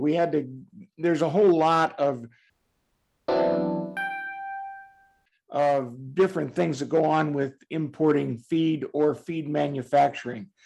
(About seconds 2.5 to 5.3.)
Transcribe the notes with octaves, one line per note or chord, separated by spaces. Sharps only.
E3 F#3 B3 C4 D4 E4
G5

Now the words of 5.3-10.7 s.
of different things that go on with importing feed or feed manufacturing.